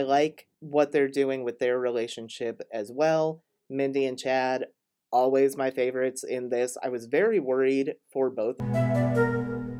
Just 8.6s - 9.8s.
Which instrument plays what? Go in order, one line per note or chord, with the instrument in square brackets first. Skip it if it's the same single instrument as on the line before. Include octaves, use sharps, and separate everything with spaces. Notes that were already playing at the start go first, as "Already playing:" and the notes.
Already playing: [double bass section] B2 G#3 B3
[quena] E5
D5
A#4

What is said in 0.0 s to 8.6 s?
like what they're doing with their relationship as well. Mindy and Chad, always my favorites in this. I was very worried for both